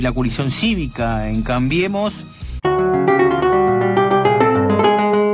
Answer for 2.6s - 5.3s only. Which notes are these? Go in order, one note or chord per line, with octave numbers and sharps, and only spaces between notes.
D2 F#4
F#3
C#3
C#3 G4
D2 F#4
F4
D2 F#4
G3
A#2
G3
C2 G4
C2 G4
A#2 G#4
C4 A4
G2
G#3
A4
G#3 G#4
G#3
G#3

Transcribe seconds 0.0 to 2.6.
la coalición cívica en Cambiemos,